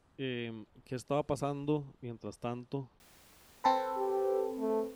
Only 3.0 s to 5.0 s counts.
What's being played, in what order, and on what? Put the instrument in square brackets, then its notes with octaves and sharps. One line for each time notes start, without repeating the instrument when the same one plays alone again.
[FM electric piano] C4 A4 B4
[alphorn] G4
A3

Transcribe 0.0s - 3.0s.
eh, qué estaba pasando mientras tanto?